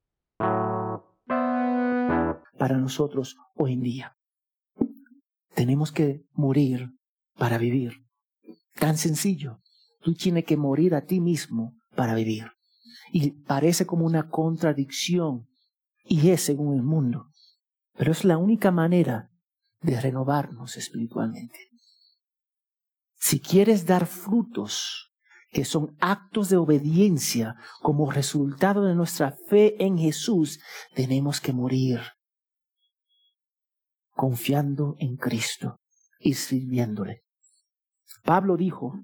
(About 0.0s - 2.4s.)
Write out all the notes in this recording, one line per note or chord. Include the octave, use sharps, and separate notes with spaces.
A2 F#3
B3 C5 D5 E5
E2 D4 E4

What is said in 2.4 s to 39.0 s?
para nosotros hoy en día? Tenemos que morir para vivir. Tan sencillo. Tú tienes que morir a ti mismo para vivir. Y parece como una contradicción, y es según el mundo, pero es la única manera de renovarnos espiritualmente. Si quieres dar frutos que son actos de obediencia como resultado de nuestra fe en Jesús, tenemos que morir confiando en Cristo y sirviéndole. Pablo dijo